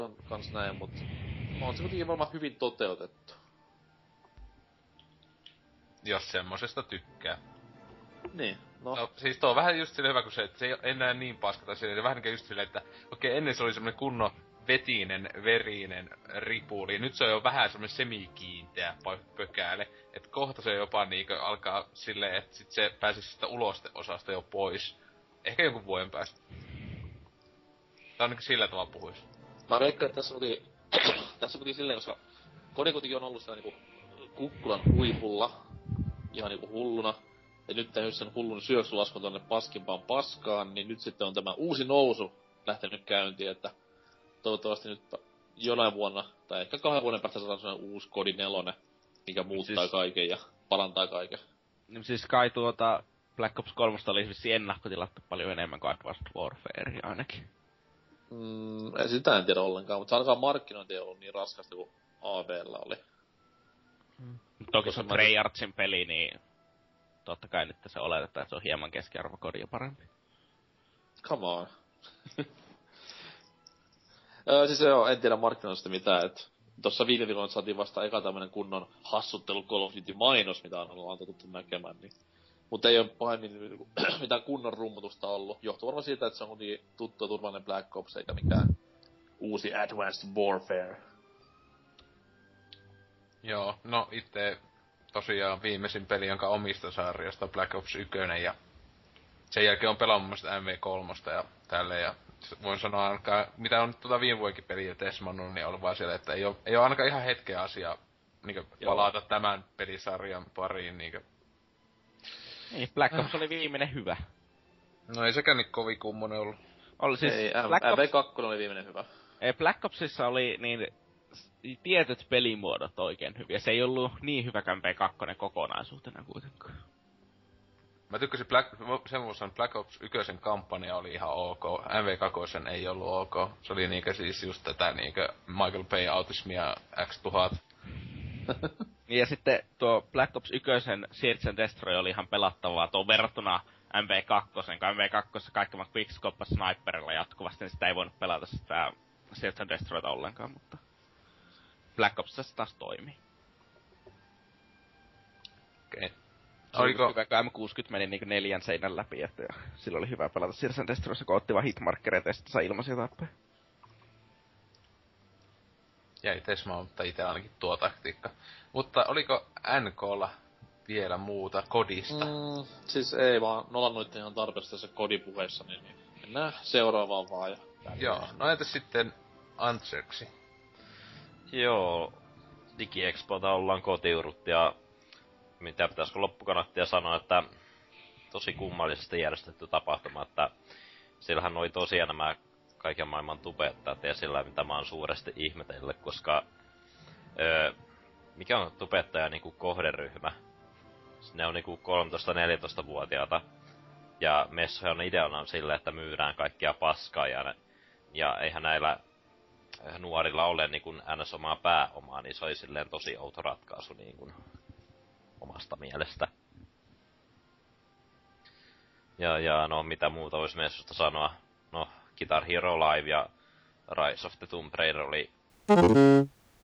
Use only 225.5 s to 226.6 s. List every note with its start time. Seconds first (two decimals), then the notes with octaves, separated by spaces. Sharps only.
225.69 G#3
225.75 F3
225.82 F2
225.88 A2
225.94 C#3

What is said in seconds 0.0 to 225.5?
on kans näin, mutta on se kuitenkin varmaan hyvin toteutettu. Jos semmosesta tykkää. Niin, no, No, siis tuo on vähän just silleen hyvä, kun se, että se ei enää niin paska, tai se vähän niin just silleen, että okei, ennen se oli semmonen kunnon vetinen, verinen ripuli. Nyt se on jo vähän semmonen semikiinteä pökääle. Et kohta se jopa niinkö alkaa silleen, että sit se pääsisi sitä ulosteosasta jo pois. Ehkä jonkun vuoden päästä. Tai ainakin sillä tavalla puhuis. Mä veikkaan, että tässä oli, tässä oli silleen, koska kone kuitenkin on ollut siellä niinku kukkulan huipulla, ihan niinku hulluna. Ja nyt tehnyt sen hullun syöksulaskun tonne paskimpaan paskaan, niin nyt sitten on tämä uusi nousu lähtenyt käyntiin, että toivottavasti nyt jonain vuonna, tai ehkä kahden vuoden päästä saadaan sellainen uusi kodi nelonen, mikä muuttaa siis... kaiken ja parantaa kaiken. Niin siis kai tuota Black Ops 3 oli vissi ennakkotilattu paljon enemmän kuin Advanced Warfare ainakin. Mm, sitä en tiedä ollenkaan, mutta ainakaan markkinointi ei ollut niin raskasta kuin AVllä oli. Mm. Toki se on Treyarchin peli, niin totta kai nyt se oletetaan, että se on hieman keskiarvokodia parempi. Come on. öö, siis joo, en tiedä markkinoista mitään, että tossa viime viikolla saatiin vasta eka tämmönen kunnon hassuttelu Call of Duty mainos, mitä on ollut antettu näkemään, niin mutta ei ole pahemmin mitään kunnon rummutusta ollut. Johtuu varmaan siitä, että se on niin tuttu ja turvallinen Black Ops eikä mikään uusi Advanced Warfare. Joo, no itse tosiaan viimeisin peli, jonka omista sarjasta Black Ops 1 ja sen jälkeen on pelannut mun MV3 ja tälleen ja voin sanoa ainakaan, mitä on tuota viime vuodenkin peliä tesmannut, niin on vaan siellä, että ei ole, ei ole ainakaan ihan hetkeä asiaa niin palata tämän pelisarjan pariin niin niin, Black Ops oli viimeinen hyvä. No ei sekään niin kovin kummonen ollut. Oli siis ei, Black Ops... 2 oli viimeinen hyvä. Ei, Black Opsissa oli niin tietyt pelimuodot oikein hyviä. Se ei ollut niin hyvä kuin B2 kokonaisuutena kuitenkaan. Mä tykkäsin Black, sen vuosi Black Ops 1 kampanja oli ihan ok. MV2 ei ollut ok. Se oli niinkö siis just tätä niinkö Michael Bay autismia X1000. Niin ja sitten tuo Black Ops 1 Search and Destroy oli ihan pelattavaa tuo verrattuna MV2, kun MV2 kaikki vaan quickscope sniperilla jatkuvasti, niin sitä ei voinut pelata sitä Search and Destroyta ollenkaan, mutta Black Ops se taas toimii. Okei. Okay. Oliko... Hyvä, kun M60 meni niinku neljän seinän läpi, että silloin oli hyvä pelata Search and Destroyssa, kun otti vaan hitmarkkereita ja sitten sai ilmaisia tappeja jäi Tesma, mutta itse ainakin tuo taktiikka. Mutta oliko NKlla vielä muuta kodista? Mm, siis ei vaan, nolannut ihan tarpeeksi tässä kodipuheessa, niin, niin mennään seuraavaan vaan. Ja Joo, no entäs sitten Antserksi? Joo, DigiExpota ollaan kotiurut ja mitä pitäisikö loppukanattia sanoa, että tosi kummallisesti järjestetty tapahtuma, että siellähän oli tosiaan nämä kaiken maailman tubettajat esillä, mitä mä oon suuresti ihmetellyt, koska öö, mikä on tubettaja niinku kohderyhmä? Ne on niinku 13-14-vuotiaata. Ja ideana on sille, että myydään kaikkia paskaa ja, ne, ja eihän näillä nuorilla ole niin kuin ns. omaa pääomaa, niin se oli silleen tosi outo ratkaisu niin kuin, omasta mielestä. Ja, ja no mitä muuta voisi messusta sanoa? No, Guitar Hero Live ja Rise of the Tomb Raider oli